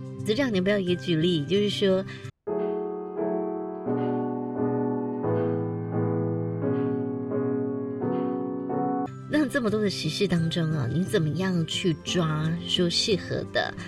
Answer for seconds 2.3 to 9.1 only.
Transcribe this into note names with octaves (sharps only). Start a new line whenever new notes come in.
F#3 A3 E4 G#4
F#3 A3 E4 G#4
B2 G#3 D4 F#4
B2 G#3 D4 F#4
A2 E3 G#3 B3
A2 E3 G#3 B3
B2 G#3 C#4
B2 G#3 C#4
C#3 F#3 B3 F#4 A4
C#3 F#3 B3 F#4 A4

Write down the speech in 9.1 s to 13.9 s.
那这么多的时事当中啊，你怎么样去抓说适合的？